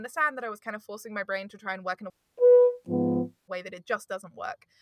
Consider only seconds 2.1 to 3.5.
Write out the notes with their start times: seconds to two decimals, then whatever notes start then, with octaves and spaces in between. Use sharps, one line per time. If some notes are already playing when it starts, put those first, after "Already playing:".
2.41 B4
2.89 G#2 F3 B3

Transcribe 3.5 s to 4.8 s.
way that it just doesn't work.